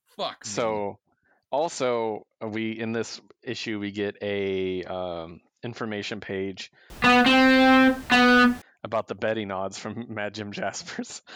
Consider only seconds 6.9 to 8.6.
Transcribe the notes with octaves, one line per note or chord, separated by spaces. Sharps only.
B3
C4
B3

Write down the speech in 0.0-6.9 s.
Fuck. me. So, also we in this issue we get a um, information page